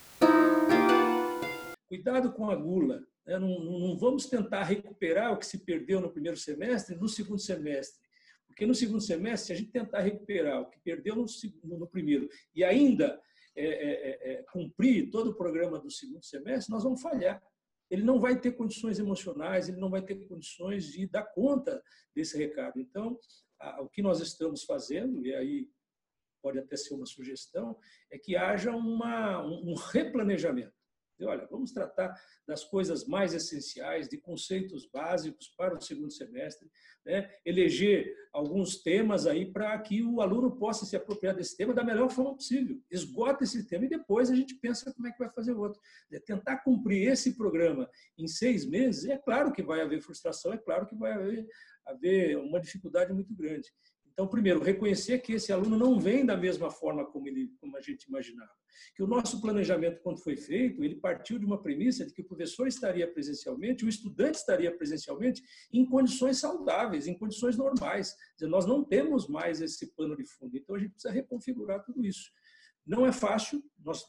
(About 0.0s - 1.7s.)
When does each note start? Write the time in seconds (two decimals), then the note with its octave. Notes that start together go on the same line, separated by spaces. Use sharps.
0.21 F3 D#4 E4
0.69 A#3 F4 G4
0.88 F4 B4 F#5 A5
1.42 F5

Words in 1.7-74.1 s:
Cuidado com a gula. Né? Não, não vamos tentar recuperar o que se perdeu no primeiro semestre no segundo semestre. Porque no segundo semestre, se a gente tentar recuperar o que perdeu no, no primeiro e ainda é, é, é, é, cumprir todo o programa do segundo semestre, nós vamos falhar. Ele não vai ter condições emocionais, ele não vai ter condições de dar conta desse recado. Então, o que nós estamos fazendo, e aí pode até ser uma sugestão, é que haja uma, um replanejamento olha, vamos tratar das coisas mais essenciais, de conceitos básicos para o segundo semestre, né? eleger alguns temas aí para que o aluno possa se apropriar desse tema da melhor forma possível. Esgota esse tema e depois a gente pensa como é que vai fazer o outro. Tentar cumprir esse programa em seis meses, é claro que vai haver frustração, é claro que vai haver, haver uma dificuldade muito grande. Então, primeiro, reconhecer que esse aluno não vem da mesma forma como, ele, como a gente imaginava. Que o nosso planejamento, quando foi feito, ele partiu de uma premissa de que o professor estaria presencialmente, o estudante estaria presencialmente em condições saudáveis, em condições normais. Dizer, nós não temos mais esse pano de fundo. Então, a gente precisa reconfigurar tudo isso. Não é fácil, nós,